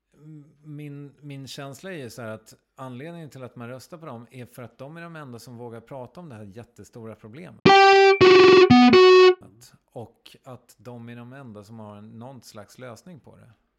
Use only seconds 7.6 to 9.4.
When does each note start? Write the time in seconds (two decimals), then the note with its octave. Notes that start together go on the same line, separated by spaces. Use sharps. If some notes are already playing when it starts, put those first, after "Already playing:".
7.66 G4 G5
8.21 F#4 G4
8.71 B3
8.93 F#4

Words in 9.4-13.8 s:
Mm. Och att de är de enda som har någon slags lösning på det.